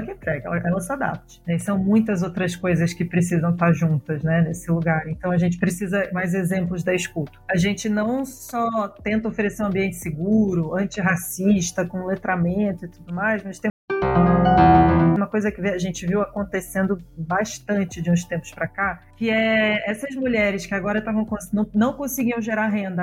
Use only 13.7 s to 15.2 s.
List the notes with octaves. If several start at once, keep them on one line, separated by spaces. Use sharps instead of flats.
G4
C2
F3
G#4
F#5
E2
B3
F2
E3